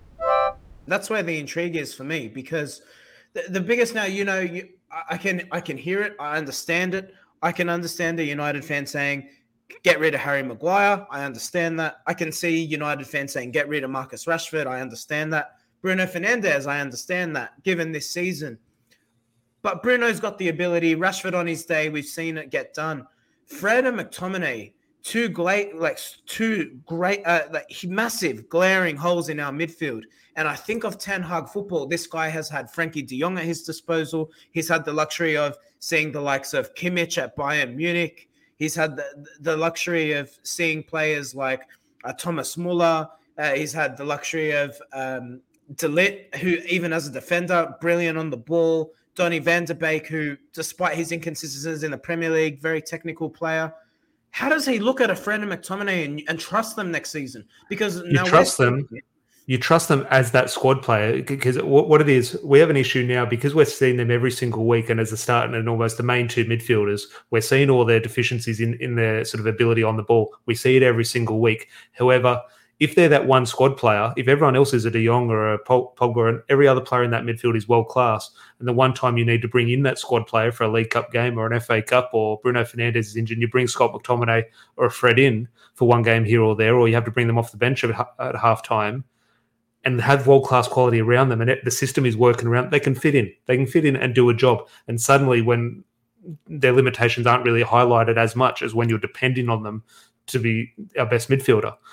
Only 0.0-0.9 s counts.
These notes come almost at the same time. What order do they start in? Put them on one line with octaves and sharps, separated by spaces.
E5 C5 D5 G5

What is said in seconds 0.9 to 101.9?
That's where the intrigue is for me because the, biggest now, you know, I can I can hear it, I understand it. I can understand a United fan saying, "Get rid of Harry Maguire." I understand that. I can see United fans saying, "Get rid of Marcus Rashford." I understand that. Bruno Fernandes. I understand that given this season. But Bruno's got the ability. Rashford on his day, we've seen it get done. Fred and McTominay, two great, like two great, uh, like massive glaring holes in our midfield. And I think of Ten Hag football. This guy has had Frenkie De Jong at his disposal. He's had the luxury of seeing the likes of Kimmich at Bayern Munich. He's had the, the luxury of seeing players like uh, Thomas Muller. Uh, he's had the luxury of um, de Ligt, who even as a defender, brilliant on the ball. Donny van der Beek, who, despite his inconsistencies in the Premier League, very technical player. How does he look at a friend of McTominay and, and trust them next season? Because you trust them. You trust them as that squad player because what, what it is, we have an issue now because we're seeing them every single week, and as a start and almost the main two midfielders, we're seeing all their deficiencies in in their sort of ability on the ball. We see it every single week. However, if they're that one squad player, if everyone else is a De Jong or a Pogba and every other player in that midfield is world class, and the one time you need to bring in that squad player for a League Cup game or an FA Cup or Bruno Fernandes is injured, you bring Scott McTominay or a Fred in for one game here or there, or you have to bring them off the bench at, at half time and have world class quality around them, and it, the system is working around, they can fit in. They can fit in and do a job. And suddenly, when their limitations aren't really highlighted as much as when you're depending on them to be our best midfielder.